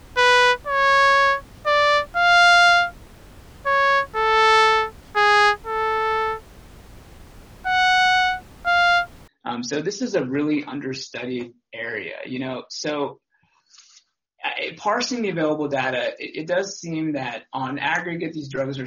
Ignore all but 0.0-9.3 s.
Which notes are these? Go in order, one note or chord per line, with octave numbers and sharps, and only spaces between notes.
B4
C#5
D5
F5
C#5
A4
G#4
A4
F#5
F5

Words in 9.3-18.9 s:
Um, so this is a really understudied area, you know, so uh, parsing the available data, it, it, does seem that on aggregate, these drugs are